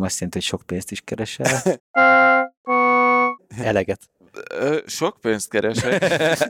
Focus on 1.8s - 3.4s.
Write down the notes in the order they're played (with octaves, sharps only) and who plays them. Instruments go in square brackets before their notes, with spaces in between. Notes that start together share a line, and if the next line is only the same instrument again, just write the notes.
[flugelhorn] C4 [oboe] F5
[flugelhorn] B3 [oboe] C#6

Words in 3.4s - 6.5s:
Eleget. Sok pénzt keresek.